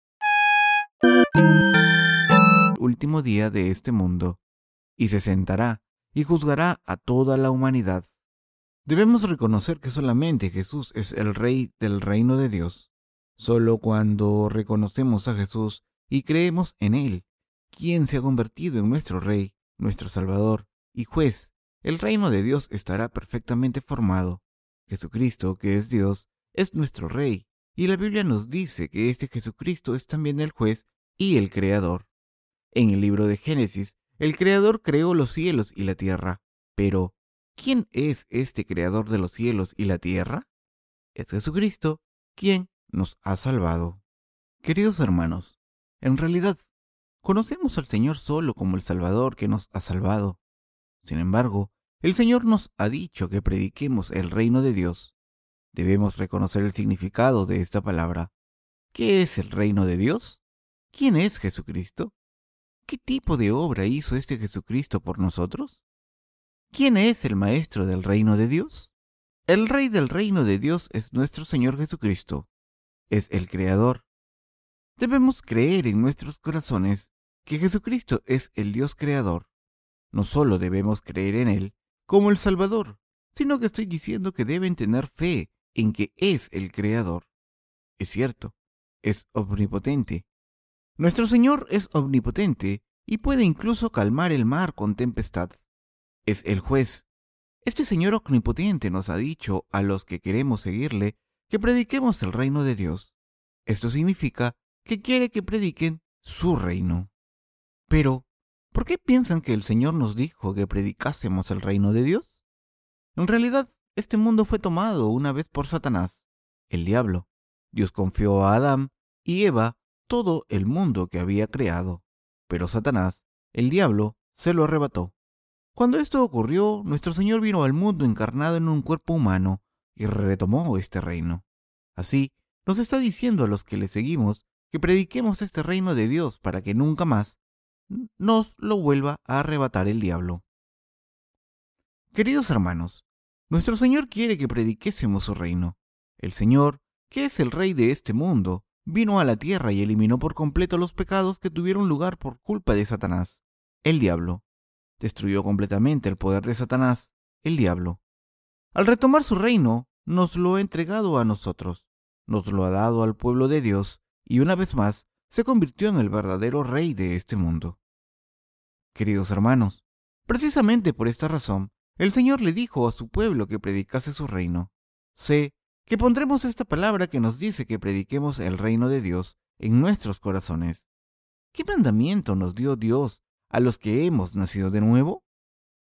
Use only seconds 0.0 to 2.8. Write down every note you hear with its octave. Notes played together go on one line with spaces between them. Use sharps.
G#5
B3 F4 D5 G6
D#3 G3 E4 A#5 G6
E3 F6 A6 D7
E3 F#3 G#3 E6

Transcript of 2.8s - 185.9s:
último día de este mundo, y se sentará y juzgará a toda la humanidad. Debemos reconocer que solamente Jesús es el Rey del reino de Dios. Solo cuando reconocemos a Jesús y creemos en Él, quien se ha convertido en nuestro Rey, nuestro Salvador y Juez, el reino de Dios estará perfectamente formado. Jesucristo, que es Dios, es nuestro Rey, y la Biblia nos dice que este Jesucristo es también el Juez y el Creador. En el libro de Génesis el Creador creó los cielos y la tierra, pero ¿quién es este Creador de los cielos y la tierra? Es Jesucristo, quien nos ha salvado. Queridos hermanos, en realidad, conocemos al Señor solo como el Salvador que nos ha salvado. Sin embargo, el Señor nos ha dicho que prediquemos el reino de Dios. Debemos reconocer el significado de esta palabra. ¿Qué es el reino de Dios? ¿Quién es Jesucristo? ¿Qué tipo de obra hizo este Jesucristo por nosotros? ¿Quién es el Maestro del reino de Dios? El Rey del reino de Dios es nuestro Señor Jesucristo. Es el Creador. debemos creer en nuestros corazones que Jesucristo es el Dios creador. No solo debemos creer en Él como el Salvador, sino que estoy diciendo que deben tener fe en que es el creador. Es cierto, es omnipotente. Nuestro Señor es omnipotente y puede incluso calmar el mar con tempestad. Es el juez. Este Señor omnipotente nos ha dicho a los que queremos seguirle que prediquemos el reino de Dios. Esto significa que quiere que prediquen su reino. Pero, ¿por qué piensan que el Señor nos dijo que predicásemos el reino de Dios? En realidad, este mundo fue tomado una vez por Satanás, el diablo. Dios confió a Adán y Eva todo el mundo que había creado, pero Satanás, el diablo, se lo arrebató. Cuando esto ocurrió, nuestro Señor vino al mundo encarnado en un cuerpo humano y retomó este reino. Así, nos está diciendo a los que le seguimos que prediquemos este reino de Dios para que nunca más nos lo vuelva a arrebatar el diablo. Queridos hermanos, nuestro Señor quiere que prediquésemos su reino. El Señor, que es el Rey de este mundo, vino a la tierra y eliminó por completo los pecados que tuvieron lugar por culpa de Satanás, el diablo. Destruyó completamente el poder de Satanás, el diablo. Al retomar su reino, nos lo ha entregado a nosotros, nos lo ha dado al pueblo de Dios y una vez más se convirtió en el verdadero rey de este mundo. Queridos hermanos, precisamente por esta razón, el Señor le dijo a su pueblo que predicase su reino. Sé que pondremos esta palabra que nos dice que prediquemos el reino de Dios en nuestros corazones. ¿Qué mandamiento nos dio Dios a los que hemos nacido de nuevo?